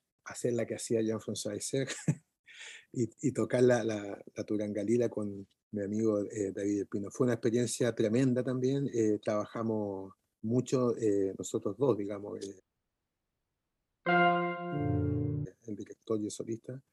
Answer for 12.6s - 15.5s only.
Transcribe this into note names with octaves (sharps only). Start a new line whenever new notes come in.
F3 C5 F5
F#2 A#2 D3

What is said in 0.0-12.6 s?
hacer la que hacía Jean-François y, tocar la, la, la, Turangalila con mi amigo eh, David Pino. Fue una experiencia tremenda también. Eh, trabajamos mucho eh, nosotros dos, digamos,